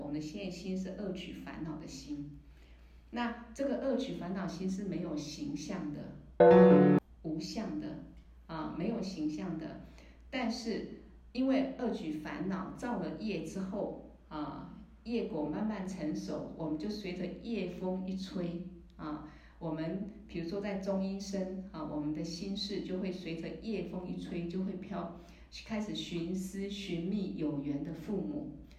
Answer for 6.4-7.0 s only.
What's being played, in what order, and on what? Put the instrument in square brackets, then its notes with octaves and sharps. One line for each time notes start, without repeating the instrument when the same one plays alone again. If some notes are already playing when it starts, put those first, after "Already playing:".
Already playing: [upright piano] F3 [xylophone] B4 D5 F5
[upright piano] F#3
D3